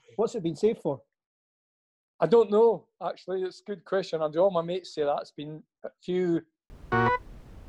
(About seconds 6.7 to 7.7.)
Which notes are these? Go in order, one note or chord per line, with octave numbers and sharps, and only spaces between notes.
A#2 F#4
B4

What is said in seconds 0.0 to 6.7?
What's it been saved for? I don't know, actually. It's a good question. And all my mates say that. It's been a few